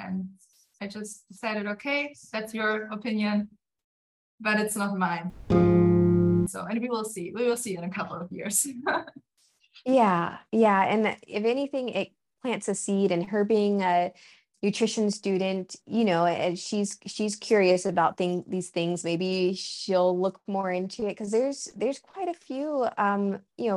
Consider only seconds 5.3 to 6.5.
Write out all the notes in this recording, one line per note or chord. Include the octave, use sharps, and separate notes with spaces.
G#2 F3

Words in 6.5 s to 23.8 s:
So, and we will see. We will see in a couple of years. yeah. Yeah. And if anything, it plants a seed and her being a, nutrition student you know and she's she's curious about thing, these things. Maybe she'll look more into it because there's there's quite a few um you know